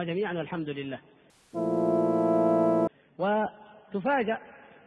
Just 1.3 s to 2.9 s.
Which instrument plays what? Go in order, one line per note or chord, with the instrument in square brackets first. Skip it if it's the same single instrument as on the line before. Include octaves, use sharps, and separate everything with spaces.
[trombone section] A#2 F3 A3 E4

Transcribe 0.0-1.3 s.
جميعا والحمد لله.